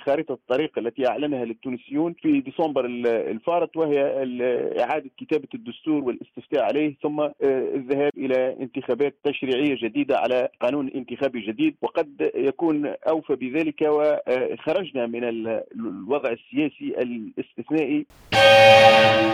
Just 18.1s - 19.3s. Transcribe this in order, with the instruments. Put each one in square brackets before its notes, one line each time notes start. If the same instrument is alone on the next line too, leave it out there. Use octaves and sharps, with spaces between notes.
[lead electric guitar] A2 G5 [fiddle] C#5 D#5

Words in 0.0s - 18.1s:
خارطة الطريق التي أعلنها للتونسيون في ديسمبر الفارط وهي إعادة كتابة الدستور والاستفتاء عليه ثم الذهاب إلى انتخابات تشريعية جديدة على قانون انتخابي جديد وقد يكون أوفى بذلك وخرجنا من الوضع السياسي الاستثنائي